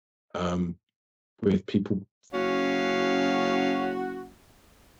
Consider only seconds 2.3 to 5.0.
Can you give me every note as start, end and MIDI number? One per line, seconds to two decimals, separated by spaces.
2.34 4.34 30
2.34 3.92 61
2.34 4.27 66
2.34 3.92 77